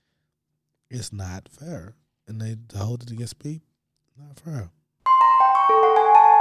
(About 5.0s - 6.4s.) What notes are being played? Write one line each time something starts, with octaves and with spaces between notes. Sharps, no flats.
C6
A#5
G5
C#6
A4
F#5
G#5
A5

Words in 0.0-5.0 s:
it's not fair, and they hold it against people, not fair.